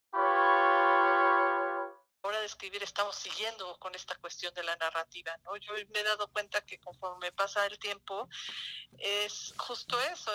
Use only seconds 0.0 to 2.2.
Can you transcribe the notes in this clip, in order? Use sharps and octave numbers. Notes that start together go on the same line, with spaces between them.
F4 G4 B4 C#5 B5 C#6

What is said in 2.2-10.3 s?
hora de escribir estamos siguiendo con esta cuestión de la narrativa, ¿no? Yo me he dado cuenta que conforme pasa el tiempo es justo eso,